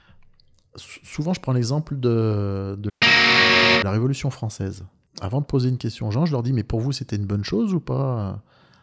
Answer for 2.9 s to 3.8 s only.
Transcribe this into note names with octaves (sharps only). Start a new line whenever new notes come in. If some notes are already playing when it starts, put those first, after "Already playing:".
F#3 A#3